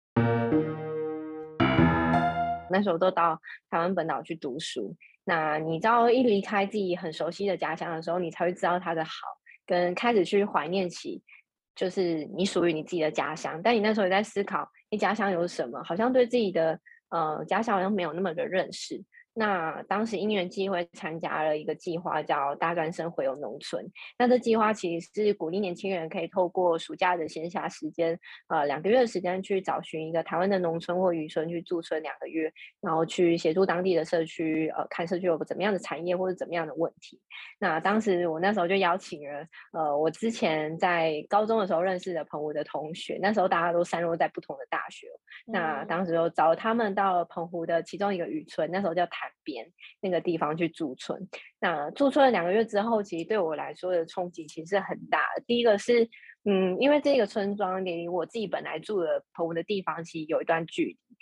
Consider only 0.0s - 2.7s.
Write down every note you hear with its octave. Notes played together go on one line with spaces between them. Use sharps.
A#2
D#3
C2
E2
F5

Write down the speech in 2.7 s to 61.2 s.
那时候都到台湾本岛去读书。那你知道，一离开自己很熟悉的家乡的时候，你才会知道它的好，跟开始去怀念起，就是你属于你自己的家乡。但你那时候也在思考。你家乡有什么？好像对自己的呃家乡好像没有那么的认识。那当时因缘机会参加了一个计划，叫“大专生回游农村”。那这计划其实是鼓励年轻人可以透过暑假的闲暇时间，呃，两个月的时间去找寻一个台湾的农村或渔村去驻村两个月，然后去协助当地的社区，呃，看社区有怎么样的产业或者怎么样的问题。那当时我那时候就邀请了，呃，我之前在高中的时候认识的澎湖的同学，那时候大家都散落在不同的大学。那当时就找他们到澎湖的其中一个渔村，那时候叫台。边那个地方去驻村，那驻村了两个月之后，其实对我来说的冲击其实很大。第一个是，嗯，因为这个村庄离我自己本来住的澎湖的地方其实有一段距离，